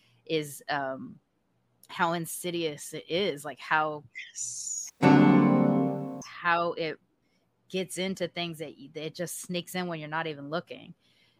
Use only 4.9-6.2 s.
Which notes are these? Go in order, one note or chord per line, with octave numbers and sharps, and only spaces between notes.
D3 F#3 G3 A#3 C4 D4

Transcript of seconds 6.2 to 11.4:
how it gets into things that it just sneaks in when you're not even looking